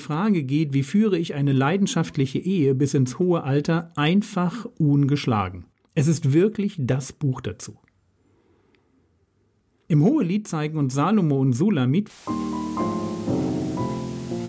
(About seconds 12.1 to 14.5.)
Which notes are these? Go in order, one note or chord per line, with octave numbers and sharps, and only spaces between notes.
D#2 D#3 G3 C6
B5
A1 G#2 F3 C6
G1 F2 C3 D#3 F#3
D2 C3 F3 B5
A#2 F3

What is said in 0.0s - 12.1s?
Frage geht, wie führe ich eine leidenschaftliche Ehe bis ins hohe Alter, einfach ungeschlagen. Es ist wirklich das Buch dazu. Im Hohelied zeigen uns Salomo und Sulamit,